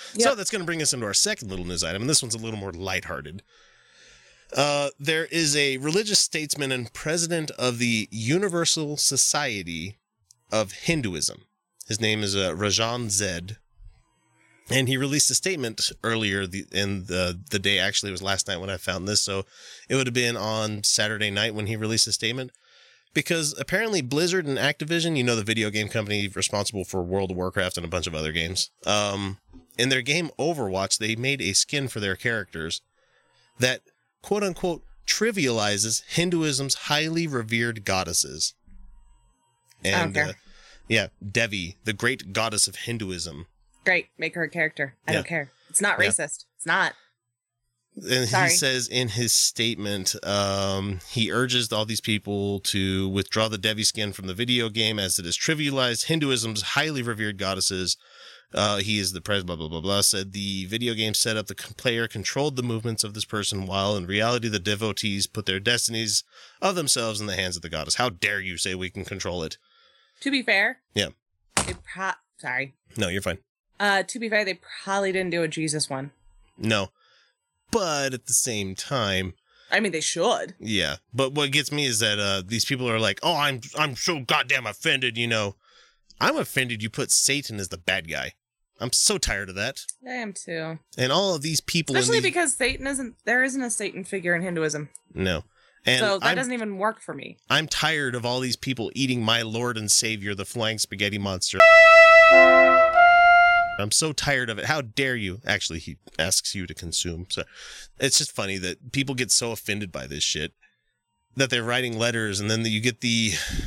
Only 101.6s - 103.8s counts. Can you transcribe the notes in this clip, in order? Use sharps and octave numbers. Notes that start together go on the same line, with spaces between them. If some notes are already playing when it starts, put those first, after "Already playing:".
Already playing: E5
C4 F4
F5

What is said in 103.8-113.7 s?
I'm so tired of it. How dare you? Actually, he asks you to consume. So it's just funny that people get so offended by this shit that they're writing letters, and then you get the